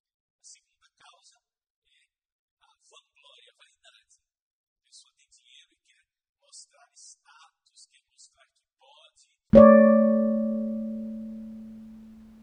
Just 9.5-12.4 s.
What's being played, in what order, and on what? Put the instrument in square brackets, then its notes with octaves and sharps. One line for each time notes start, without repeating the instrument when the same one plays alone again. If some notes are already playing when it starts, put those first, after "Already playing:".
[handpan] A3 C#5 D5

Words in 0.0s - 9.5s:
A segunda causa é a vanglória, vaidade. A pessoa tem dinheiro e quer mostrar status, quer mostrar que pode,